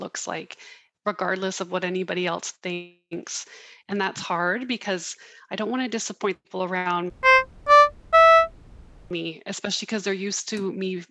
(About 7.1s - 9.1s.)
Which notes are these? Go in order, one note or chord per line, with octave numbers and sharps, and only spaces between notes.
C5
D5
E5